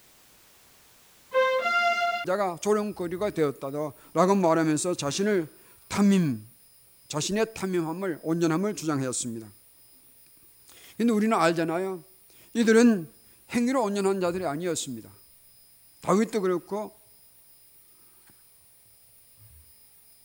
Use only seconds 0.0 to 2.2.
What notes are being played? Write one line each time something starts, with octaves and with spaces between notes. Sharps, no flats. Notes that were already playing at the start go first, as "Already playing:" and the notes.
C5
F5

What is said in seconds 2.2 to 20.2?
자가 조롱거리가 되었다더 라고 말하면서 자신을 탐임, 자신의 탐임함을, 온전함을 주장하였습니다. 근데 우리는 알잖아요. 이들은 행위로 온전한 자들이 아니었습니다. 다윗도 그렇고